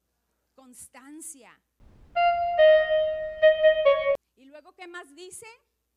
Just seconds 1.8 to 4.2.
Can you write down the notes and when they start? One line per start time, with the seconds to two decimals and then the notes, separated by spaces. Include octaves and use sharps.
2.16 F5
2.58 D#5
3.42 D#5
3.64 D#5
3.86 C#5